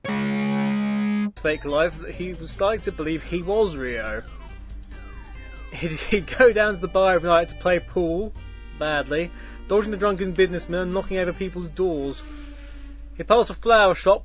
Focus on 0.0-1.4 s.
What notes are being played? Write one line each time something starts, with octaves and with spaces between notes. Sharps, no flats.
G#3 C#5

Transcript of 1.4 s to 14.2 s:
fake life that he was starting to believe he was Ryo. He'd, he'd go down to the bar every night to play pool, badly, dodging the drunken businessmen and knocking over people's doors. He'd pass a flower shop